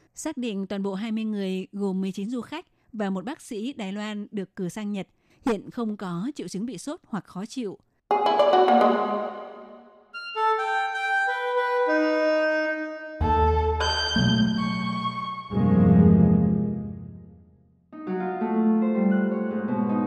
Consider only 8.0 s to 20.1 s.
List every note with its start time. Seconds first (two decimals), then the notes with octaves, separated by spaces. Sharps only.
8.11 G#4
8.26 E4
8.39 D5
8.53 F#4
8.68 A#3
8.81 G#3
10.14 F6
10.36 A4
10.58 G5
10.94 G5
11.27 B4
11.56 B4
11.88 D#4
13.21 D#2 A4
13.80 G6
14.16 B2 F#3 A3
14.57 C#6
15.51 E2 G2 C3 F3 G#3 A#3
17.92 D#4
18.07 F#3
18.20 F4
18.41 A3
18.82 C5
18.95 G3
19.11 F#6
19.31 C#5
19.51 G#2
19.68 B2
19.89 D#4